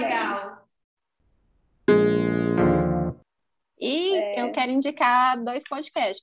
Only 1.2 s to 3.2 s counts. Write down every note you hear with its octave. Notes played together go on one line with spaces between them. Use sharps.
A#1 G#3
D#2 D3 F3